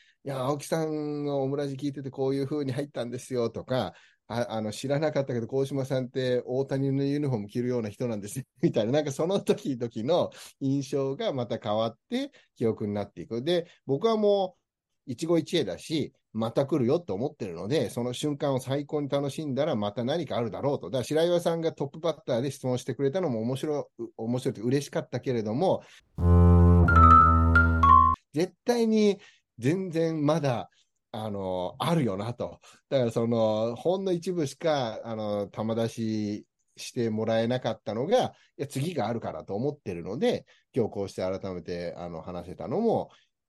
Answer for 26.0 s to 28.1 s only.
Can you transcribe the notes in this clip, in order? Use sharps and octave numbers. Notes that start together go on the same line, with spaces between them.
F2
E2 F6
E6
D#6
E6
E2 F6
F6
C#6
C6